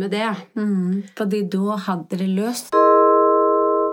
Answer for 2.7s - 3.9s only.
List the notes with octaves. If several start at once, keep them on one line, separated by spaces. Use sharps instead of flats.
E4 G#4 A#4 D#5 C6 E6